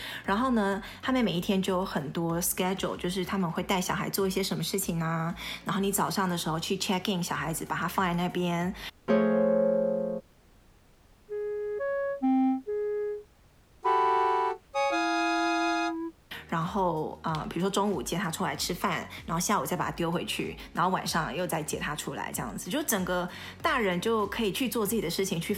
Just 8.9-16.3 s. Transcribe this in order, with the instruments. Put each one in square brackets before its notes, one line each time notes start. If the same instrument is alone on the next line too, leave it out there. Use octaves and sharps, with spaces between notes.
[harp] F3 A3 F4 G#4 C5 C#5
[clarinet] G#4
C#5
C4
G#4
[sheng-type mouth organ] F#4 G4 A4 [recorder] B5
[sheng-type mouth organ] C#5 D#6 [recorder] G#5
[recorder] E4 [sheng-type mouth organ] F5 G#5 D#6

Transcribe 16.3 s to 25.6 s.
然后啊、比如说中午接他出来吃饭，然后下午再把他丢回去，然后晚上又再接他出来，这样子，就整个大人就可以去做自己的事情，去。